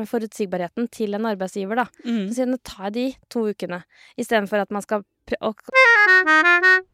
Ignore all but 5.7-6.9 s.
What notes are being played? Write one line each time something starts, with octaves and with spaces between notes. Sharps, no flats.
C5
A#4
G#4
F#4
D#4
F4
F#4